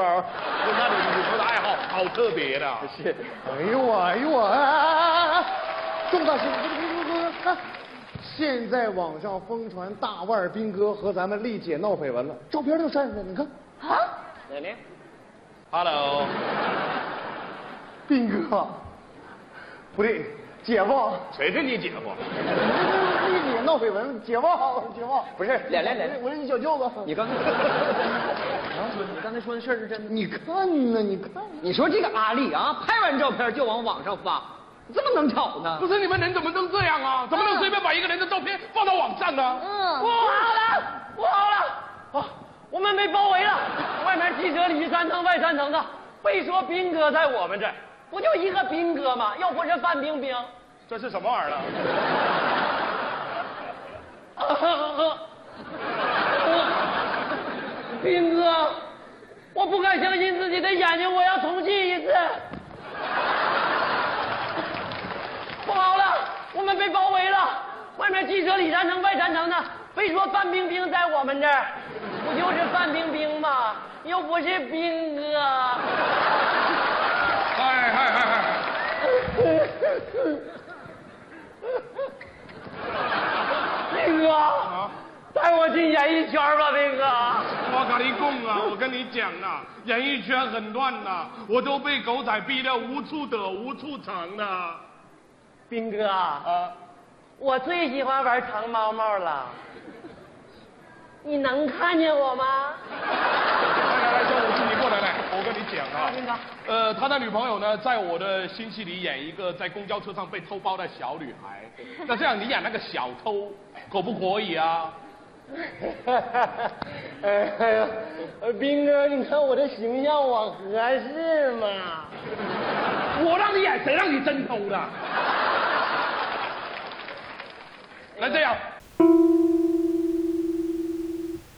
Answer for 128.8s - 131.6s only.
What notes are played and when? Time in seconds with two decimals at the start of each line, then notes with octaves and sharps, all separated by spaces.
129.00 E4 F4